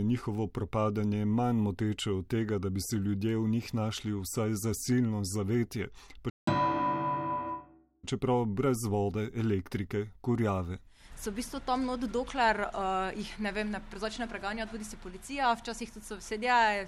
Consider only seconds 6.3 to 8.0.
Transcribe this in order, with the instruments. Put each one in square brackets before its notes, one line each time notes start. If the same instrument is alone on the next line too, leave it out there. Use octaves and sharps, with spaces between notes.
[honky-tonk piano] G1 C2 [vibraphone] B5